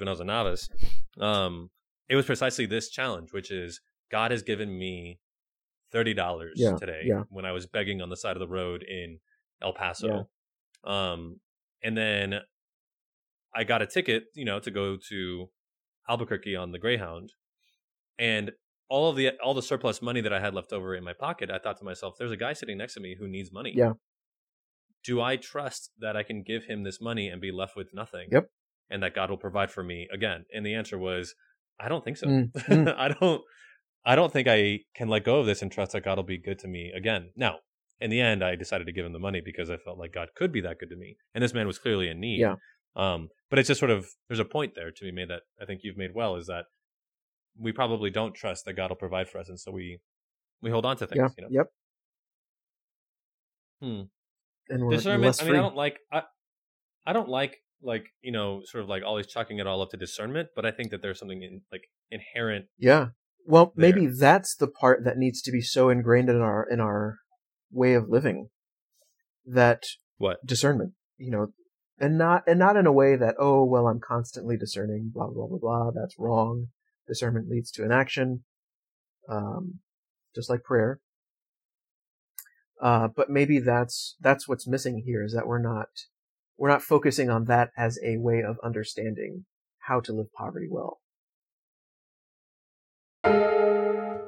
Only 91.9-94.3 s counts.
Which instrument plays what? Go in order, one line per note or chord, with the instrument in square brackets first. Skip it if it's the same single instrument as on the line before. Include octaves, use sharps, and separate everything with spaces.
[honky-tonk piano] G#3 G#4 A4 D#5 F5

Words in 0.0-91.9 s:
when I was a novice. Um, it was precisely this challenge, which is God has given me thirty dollars Yeah, today yeah. when I was begging on the side of the road in El Paso. Um, and then I got a ticket, you know, to go to Albuquerque on the Greyhound, and all of the all the surplus money that I had left over in my pocket, I thought to myself, "There's a guy sitting next to me who needs money. Yeah. Do I trust that I can give him this money and be left with nothing? Yep. And that God will provide for me again?" And the answer was, "I don't think so. Mm, mm. I don't. I don't think I can let go of this and trust that God will be good to me again." Now, in the end, I decided to give him the money because I felt like God could be that good to me, and this man was clearly in need. Yeah. Um, but it's just sort of there's a point there to be made that I think you've made well is that we probably don't trust that God will provide for us, and so we we hold on to things. yeah, You know, yep. Hmm. And we're discernment. I free. mean, I don't like. I, I don't like like you know sort of like always chalking it all up to discernment, but I think that there's something in like inherent. Yeah. Well, there. maybe that's the part that needs to be so ingrained in our in our way of living that What? discernment, you know, and not and not in a way that oh well I'm constantly discerning blah blah blah blah that's wrong. Discernment leads to an action, um, just like prayer. Uh, but maybe that's that's what's missing here is that we're not we're not focusing on that as a way of understanding how to live poverty well.